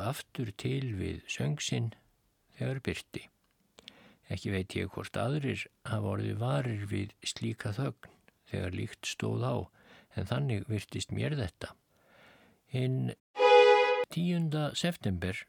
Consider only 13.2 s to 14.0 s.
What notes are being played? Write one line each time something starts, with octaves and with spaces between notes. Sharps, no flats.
G#4 B4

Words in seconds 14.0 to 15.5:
10. september